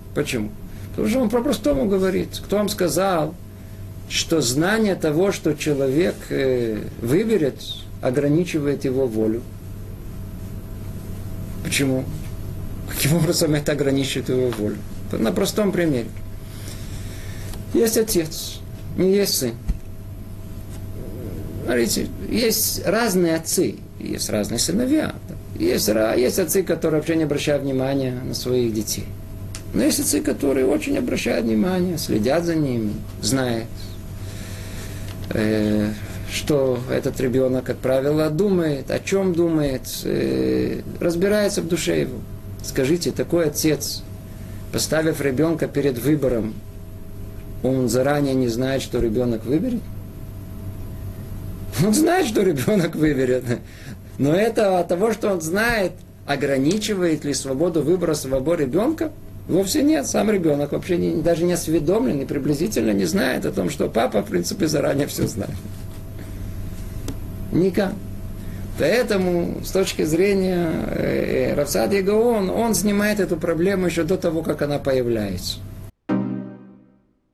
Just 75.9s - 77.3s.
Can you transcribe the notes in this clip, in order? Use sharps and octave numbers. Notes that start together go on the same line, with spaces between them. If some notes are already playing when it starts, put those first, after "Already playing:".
B2 G3 C4 D#4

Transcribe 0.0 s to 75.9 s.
Почему? Потому что он по-простому говорит. Кто вам сказал, что знание того, что человек э, выберет, ограничивает его волю? Почему? Каким образом это ограничивает его волю? На простом примере. Есть отец, не есть сын. Смотрите, есть разные отцы, есть разные сыновья. Есть, есть отцы, которые вообще не обращают внимания на своих детей. Но есть отцы, которые очень обращают внимание, следят за ними, знают, э, что этот ребенок, как правило, думает, о чем думает, э, разбирается в душе его. Скажите, такой отец, поставив ребенка перед выбором, он заранее не знает, что ребенок выберет? Он знает, что ребенок выберет. Но это от того, что он знает, ограничивает ли свободу выбора своего ребенка? Вовсе нет. Сам ребенок вообще не, даже не осведомлен и приблизительно не знает о том, что папа, в принципе, заранее все знает. Никак. Поэтому, с точки зрения э, Равсад Ягаон, он снимает эту проблему еще до того, как она появляется.